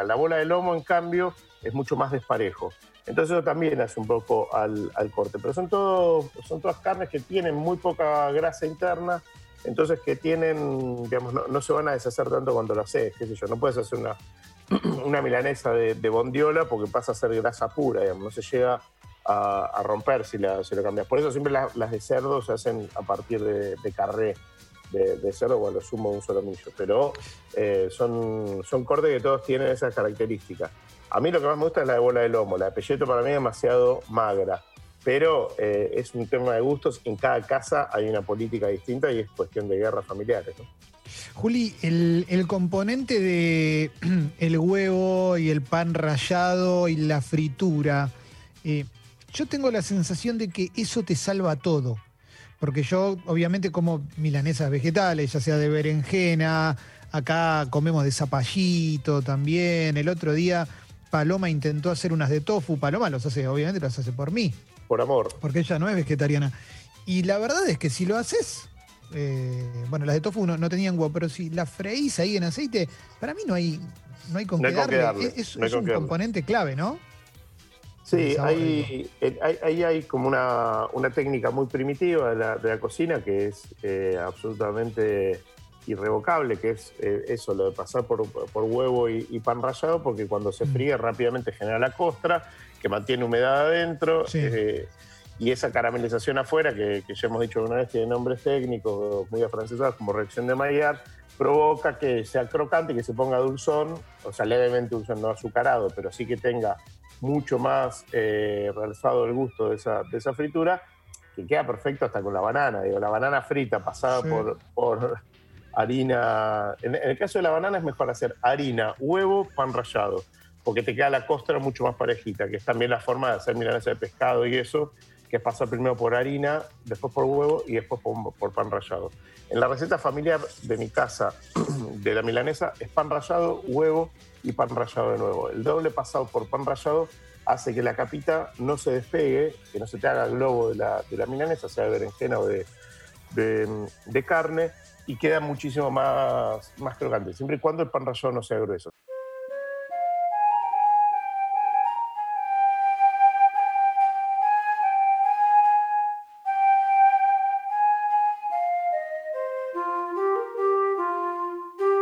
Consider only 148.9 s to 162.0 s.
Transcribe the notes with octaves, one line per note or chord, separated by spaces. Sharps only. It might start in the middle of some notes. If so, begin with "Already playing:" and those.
C5
C#5
F5
G#5
A#5
G5
G#5
G5
G#5
G5
G#5
A#5
G#5
G5
G#5
G5
G5
G#5
G5
G#5
G#5
G5
G#5
G#5
F5
D#5
C5
F4
G4
A#4
G4
F4
G4